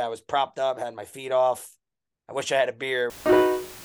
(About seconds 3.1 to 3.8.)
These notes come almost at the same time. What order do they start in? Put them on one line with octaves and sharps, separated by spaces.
D#4 F#4 B4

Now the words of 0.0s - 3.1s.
I was propped up, had my feet off. I wish I had a beer.